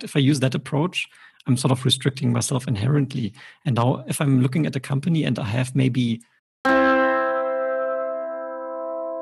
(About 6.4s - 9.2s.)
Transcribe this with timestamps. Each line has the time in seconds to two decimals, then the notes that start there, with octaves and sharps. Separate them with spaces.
6.65 C4 E4